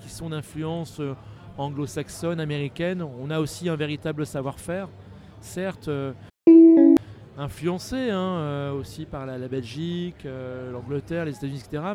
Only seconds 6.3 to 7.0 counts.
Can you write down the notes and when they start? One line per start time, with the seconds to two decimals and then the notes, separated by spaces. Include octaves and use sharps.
6.47 E4
6.77 C#4